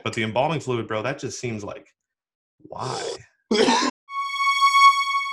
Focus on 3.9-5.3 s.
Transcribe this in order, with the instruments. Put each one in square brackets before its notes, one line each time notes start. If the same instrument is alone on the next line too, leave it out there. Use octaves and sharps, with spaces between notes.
[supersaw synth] C#6